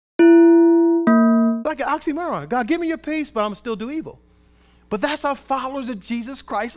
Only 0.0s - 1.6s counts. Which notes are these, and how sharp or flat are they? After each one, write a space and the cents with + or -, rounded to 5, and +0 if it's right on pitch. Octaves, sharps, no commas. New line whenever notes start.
E4 +30
A#3 -25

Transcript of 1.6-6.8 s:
like an oxymoron. God, give me your peace, but I'm still do evil. But that's how followers of Jesus Christ